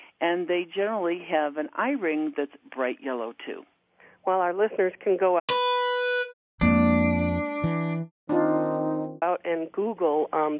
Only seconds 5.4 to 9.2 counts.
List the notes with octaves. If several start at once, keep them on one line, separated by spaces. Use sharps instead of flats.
B4
F2 G#3 A#3 D4
E3
D#3 C4 D4 D#4 F4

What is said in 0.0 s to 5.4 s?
and they generally have an eye ring that's bright yellow too. Well, our listeners can go